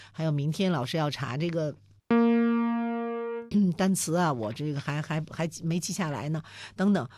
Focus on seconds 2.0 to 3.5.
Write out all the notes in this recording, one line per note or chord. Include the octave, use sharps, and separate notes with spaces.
A#3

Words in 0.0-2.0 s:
还有明天老师要查这个。